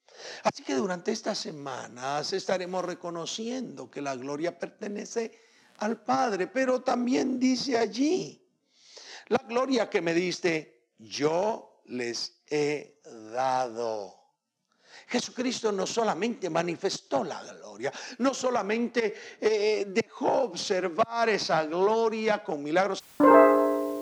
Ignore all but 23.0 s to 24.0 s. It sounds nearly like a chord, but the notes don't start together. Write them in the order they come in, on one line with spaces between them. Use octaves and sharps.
D4 C5 A#4 G#4 E5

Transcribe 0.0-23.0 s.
Así que durante estas semanas estaremos reconociendo que la gloria pertenece al Padre, pero también dice allí, la gloria que me diste, yo les he dado. Jesucristo no solamente manifestó la gloria, no solamente eh, dejó observar esa gloria con milagros,